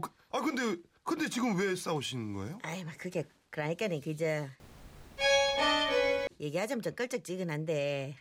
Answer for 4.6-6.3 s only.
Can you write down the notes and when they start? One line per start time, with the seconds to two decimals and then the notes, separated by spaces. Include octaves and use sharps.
5.18 C#5 G#5
5.57 D4 D#5
5.87 C#4 B4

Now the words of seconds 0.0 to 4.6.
그, 아, 근데, 근데 지금 왜 싸우시는 거예요? 아이, 막 그게 그러니까는 그저